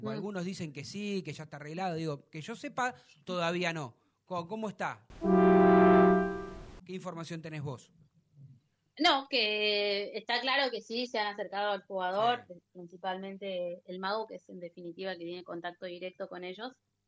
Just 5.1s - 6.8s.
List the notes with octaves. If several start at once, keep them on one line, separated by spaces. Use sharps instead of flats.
F#3 E4 F4 G4